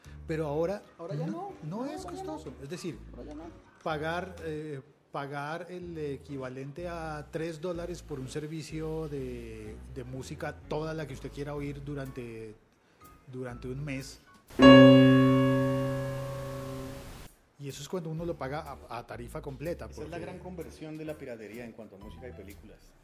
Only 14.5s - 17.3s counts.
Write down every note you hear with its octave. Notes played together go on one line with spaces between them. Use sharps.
C3 C#5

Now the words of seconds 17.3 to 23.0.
Y eso es cuando uno lo paga a, a tarifa completa. Esa es la gran conversión de la piratería en cuanto a música y películas.